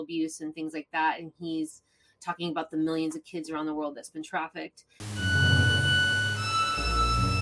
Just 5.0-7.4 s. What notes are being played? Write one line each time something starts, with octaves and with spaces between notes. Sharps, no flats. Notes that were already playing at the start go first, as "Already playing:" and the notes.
Already playing: G#2
F#2 F#6
C#3
B2
A#2
G#2
E6
A#1 A#2 E6
F#2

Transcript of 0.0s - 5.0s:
abuse and things like that, and he's talking about the millions of kids around the world that's been trafficked.